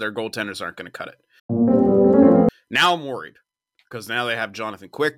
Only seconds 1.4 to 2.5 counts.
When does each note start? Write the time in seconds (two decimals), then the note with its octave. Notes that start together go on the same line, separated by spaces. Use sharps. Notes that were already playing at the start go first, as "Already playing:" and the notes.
1.49 A#2
1.68 G3 C4
1.86 G3 B3
2.04 A3 C4
2.14 C#4
2.22 F3 C4
2.32 B3